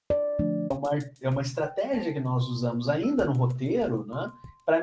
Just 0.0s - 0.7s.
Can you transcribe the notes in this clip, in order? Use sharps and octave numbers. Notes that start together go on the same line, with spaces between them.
D5
D3 F3 A3 D4